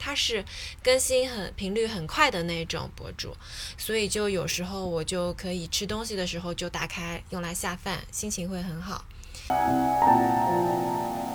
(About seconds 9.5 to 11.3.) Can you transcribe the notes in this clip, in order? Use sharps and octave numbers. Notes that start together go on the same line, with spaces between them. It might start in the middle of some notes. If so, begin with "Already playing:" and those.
Already playing: C2 F#5 G#5
C2
A#5
A#2 G5 A5
F3